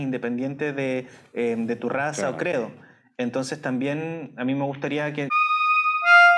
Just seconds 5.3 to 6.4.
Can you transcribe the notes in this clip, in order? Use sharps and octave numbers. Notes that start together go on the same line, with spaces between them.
D#6
F5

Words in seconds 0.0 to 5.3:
independiente de, eh, de tu raza o Claro. credo. Entonces también a mí me gustaría que,